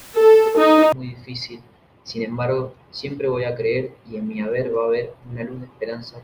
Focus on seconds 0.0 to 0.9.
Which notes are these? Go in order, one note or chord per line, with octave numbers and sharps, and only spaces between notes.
A4
D#4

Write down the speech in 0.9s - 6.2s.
muy difícil, sin embargo, siempre voy a creer y en mi haber va a haber una luz de esperanza